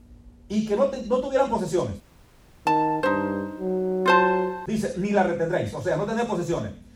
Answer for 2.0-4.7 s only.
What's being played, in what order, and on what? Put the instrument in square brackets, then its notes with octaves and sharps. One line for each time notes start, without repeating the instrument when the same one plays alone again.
[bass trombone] D#3 [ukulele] A5
[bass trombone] G2 [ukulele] D#4 C5
[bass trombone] F#3
[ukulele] F4 C5 A5